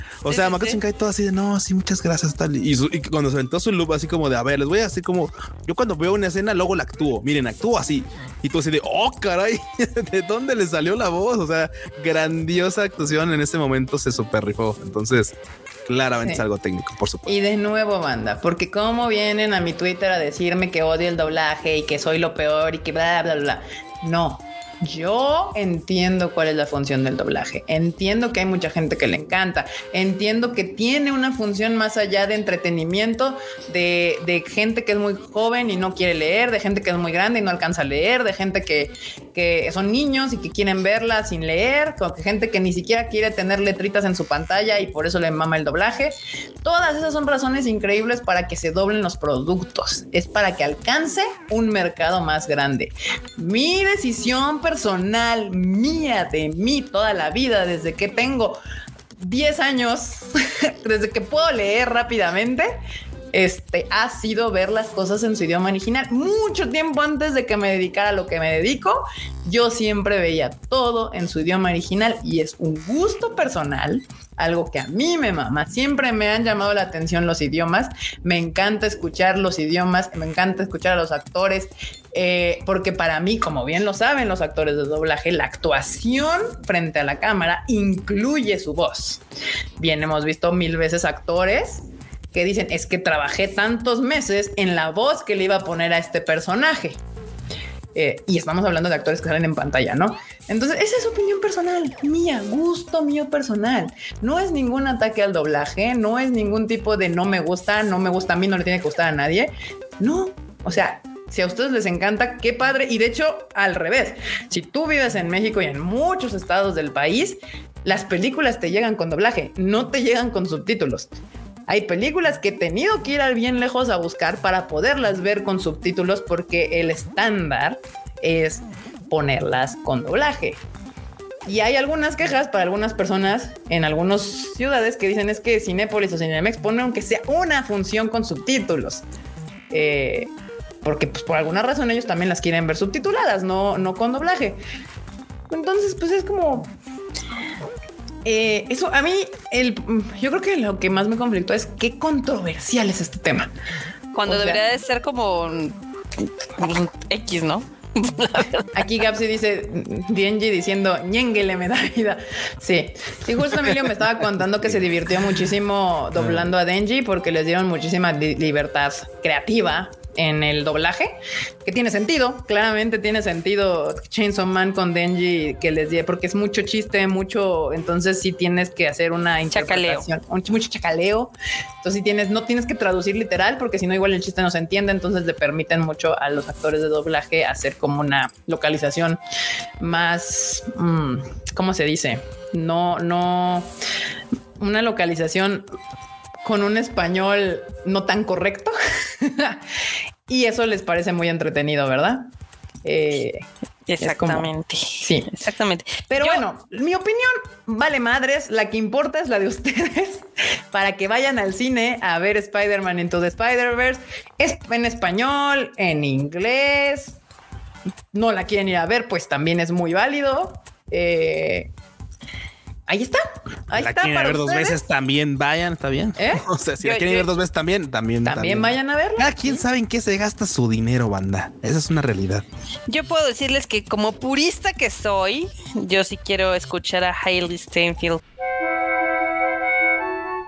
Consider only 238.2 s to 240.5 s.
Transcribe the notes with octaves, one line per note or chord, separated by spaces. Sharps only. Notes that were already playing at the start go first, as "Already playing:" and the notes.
C5 F#5
E4
C5
E4
E4
C5
C5 F#5
E4
F#4 A5
F#4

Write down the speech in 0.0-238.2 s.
o sea, Makoto Shinkai todo así de no, sí, muchas gracias. Tal. Y, cuando se aventó su loop, así como de a ver, les voy a decir como yo cuando veo una escena, luego la actúo. Miren, actúo así. Y tú así de oh, caray, ¿de dónde le salió la voz? O sea, grandiosa actuación en ese momento se super rifó. Entonces, claramente es algo técnico, por supuesto. Y de nuevo, banda, porque como vienen a mi Twitter a decirme que odio el doblaje y que soy lo peor y que bla, bla, bla. No, yo entiendo cuál es la función del doblaje. Entiendo que hay mucha gente que le encanta. Entiendo que tiene una función más allá de entretenimiento, de, gente que es muy joven y no quiere leer, de gente que es muy grande y no alcanza a leer, de gente que, que son niños y que quieren verla sin leer, con gente que ni siquiera quiere tener letritas en su pantalla y por eso le mama el doblaje. Todas esas son razones increíbles para que se doblen los productos. Es para que alcance un mercado más grande. Mi decisión personal mía, de mí, toda la vida, desde que tengo 10 años, desde que puedo leer rápidamente, este, ha sido ver las cosas en su idioma original. Mucho tiempo antes de que me dedicara a lo que me dedico, yo siempre veía todo en su idioma original y es un gusto personal algo que a mí me mama. Siempre me han llamado la atención los idiomas. Me encanta escuchar los idiomas, me encanta escuchar a los actores, eh, porque para mí, como bien lo saben los actores de doblaje, la actuación frente a la cámara incluye su voz. Bien, hemos visto mil veces actores que dicen es que trabajé tantos meses en la voz que le iba a poner a este personaje. Eh, y estamos hablando de actores que salen en pantalla, ¿no? Entonces, esa es opinión personal, mía, gusto mío personal. No es ningún ataque al doblaje, no es ningún tipo de no me gusta, no me gusta a mí, no le tiene que gustar a nadie. No, o sea, si a ustedes les encanta, qué padre. Y de hecho, al revés, si tú vives en México y en muchos estados del país, las películas te llegan con doblaje, no te llegan con subtítulos. Hay películas que he tenido que ir al bien lejos a buscar para poderlas ver con subtítulos porque el estándar es ponerlas con doblaje. Y hay algunas quejas para algunas personas en algunas ciudades que dicen es que Cinépolis o Cinemex pone aunque sea una función con subtítulos. Eh, porque pues por alguna razón ellos también las quieren ver subtituladas, no, no con doblaje. Entonces, pues es como eh, eso a mí, el, yo creo que lo que más me conflictó es qué controversial es este tema. Cuando debería de ser como X, ¿no? Aquí Gapsi dice Dienji diciendo ñenguele me da vida. Sí. Y justo Emilio me estaba contando que se divirtió muchísimo doblando a Denji porque les dieron muchísima libertad creativa en el doblaje, que tiene sentido, claramente tiene sentido Chainsaw Man con Denji que les di, porque es mucho chiste, mucho, entonces sí tienes que hacer una interpretación, mucho chacaleo, entonces si tienes, no tienes que traducir literal, porque si no igual el chiste no se entiende, entonces le permiten mucho a los actores de doblaje hacer como una localización más, mm, ¿cómo se dice? No, no, una localización con un español no tan correcto. y eso les parece muy entretenido, ¿verdad? Eh, exactamente. sí, exactamente. Pero bueno, mi opinión vale madres. La que importa es la de ustedes para que vayan al cine a ver Spider-Man Into the Spider-Verse. Es en español, en inglés. No la quieren ir a ver, pues también es muy válido. Eh, Ahí está. Ahí la está. quieren ver dos veces también vayan, está bien. ¿Eh? O sea, si la quieren ver dos veces también, también. También, vayan a verla. Ah, quién sabe en qué se gasta su dinero, banda. Esa es una realidad. Yo puedo decirles que como purista que soy, yo sí quiero escuchar a Hailey Steinfeld